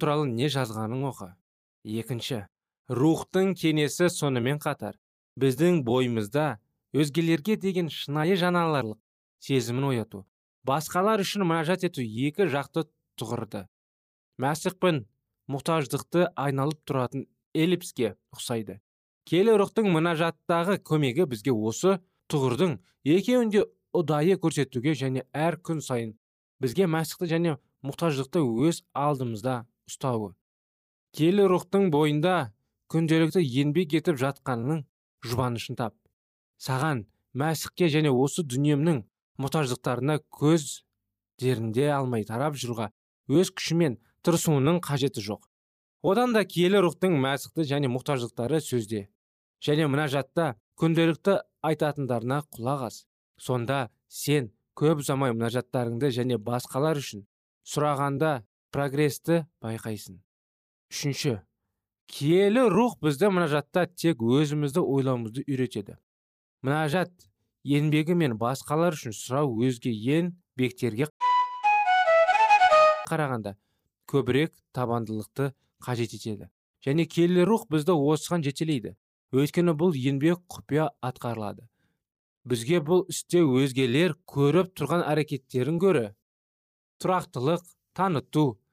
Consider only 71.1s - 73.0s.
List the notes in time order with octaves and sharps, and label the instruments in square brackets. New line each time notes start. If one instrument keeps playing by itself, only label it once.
[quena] B5
G#5
F#5
E5
F#5
G#5
A5
G#5
F#5
D#5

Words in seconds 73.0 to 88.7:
қарағанда көбірек табандылықты қажет етеді. Және келі рух бізді осыған жетелейді. Өйткені бұл еңбек құпия атқарылады. Бізге бұл істе өзгелер көріп тұрған әрекеттерін көрі. Тұрақтылық таныту